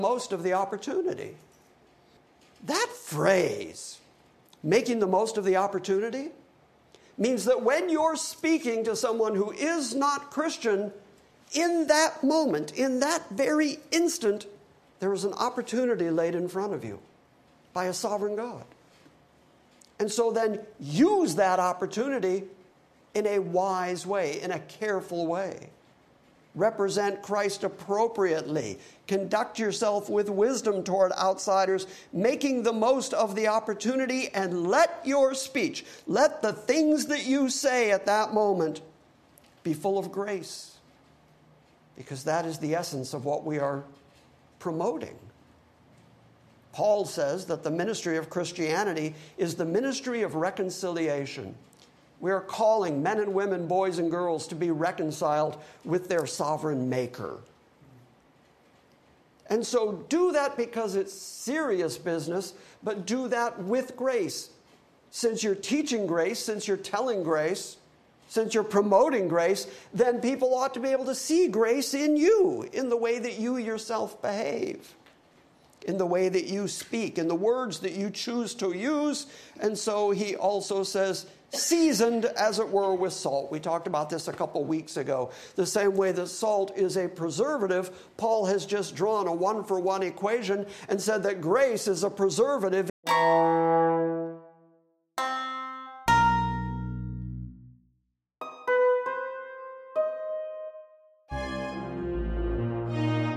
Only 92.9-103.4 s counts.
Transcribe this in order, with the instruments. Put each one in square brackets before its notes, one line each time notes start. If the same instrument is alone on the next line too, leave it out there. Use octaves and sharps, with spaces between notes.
[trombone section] E3 [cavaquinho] E4 A#5 C#6
[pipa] C4
[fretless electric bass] B1 [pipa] A#4
[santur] D#6
B4
C5
D#5
[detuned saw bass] C2 [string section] D5 G#5 C6
[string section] F3
[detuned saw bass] A1
A#2
[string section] D#4 D#5